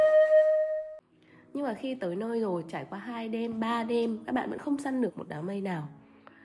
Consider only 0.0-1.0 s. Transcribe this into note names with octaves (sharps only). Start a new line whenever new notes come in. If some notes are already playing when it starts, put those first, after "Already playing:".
Already playing: D#5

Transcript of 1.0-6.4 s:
Nhưng mà khi tới nơi rồi trải qua hai đêm ba đêm các bạn vẫn không săn được một đám mây nào.